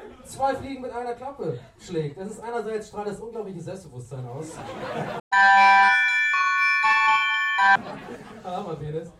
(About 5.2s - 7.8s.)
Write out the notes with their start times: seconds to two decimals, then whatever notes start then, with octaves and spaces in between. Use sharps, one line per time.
5.32 G5 B5 A6
5.57 D7
5.83 F#6
6.08 A6
6.33 C#6
6.58 D7
6.83 A5 C#6 A6
7.08 G7
7.34 G7
7.58 G5 B5 A6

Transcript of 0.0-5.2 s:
zwei Fliegen mit einer Klappe schlägt. Das ist einerseits strahlt das unglaubliches Selbstbewusstsein aus.